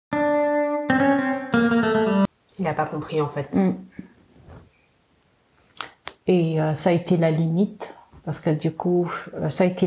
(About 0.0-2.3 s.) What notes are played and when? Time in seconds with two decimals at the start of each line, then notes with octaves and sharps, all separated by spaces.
0.13 D4
0.90 C4
1.00 C#4
1.19 C4
1.54 A#3
1.71 A#3
1.83 A3
1.95 A3
2.06 G3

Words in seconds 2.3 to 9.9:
Il n'a pas compris en fait. Mm. Et euh, ça a été la limite, parce que du coup, euh, ça a été